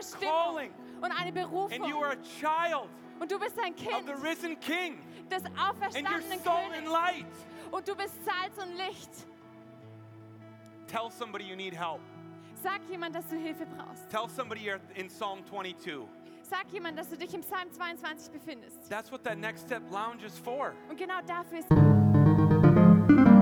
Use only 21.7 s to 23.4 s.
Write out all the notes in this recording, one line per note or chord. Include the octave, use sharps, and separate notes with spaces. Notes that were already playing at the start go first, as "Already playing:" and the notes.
D#3
G#2 D3
D3
D#3
D#3
D#3
D3 F3
F3 G#3
D4
C4
G3 A#3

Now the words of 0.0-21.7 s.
hat Bestimmung calling. und eine And you Berufung. are a child Und du bist ein of Kind the risen King, des and you're auferstandenen salt and Königs. light. Und du bist Salz und Licht. Tell somebody you need help. Sag jemand, dass du Hilfe brauchst. Tell somebody you're in Psalm 22. Sag jemand, dass du dich im Psalm 22 befindest. That's what that Next Step Lounge is for. Und genau dafür ist